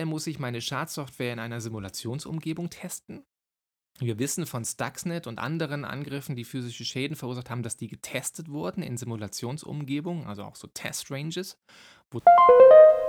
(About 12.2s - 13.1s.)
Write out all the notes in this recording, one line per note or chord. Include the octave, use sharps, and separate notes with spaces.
F5
C6
B4
C5
D#5